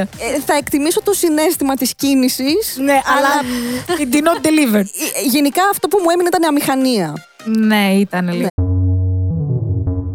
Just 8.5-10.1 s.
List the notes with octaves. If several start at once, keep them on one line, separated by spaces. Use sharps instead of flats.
F#2
E3
D3
B2
A2
F#2
F#2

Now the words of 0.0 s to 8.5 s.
Ε, θα εκτιμήσω το συνέστημα της κίνησης, Ναι, αλλά it did not deliver. ε, γενικά αυτό που μου έμεινε ήταν αμηχανία. Ναι, ήταν λίγο.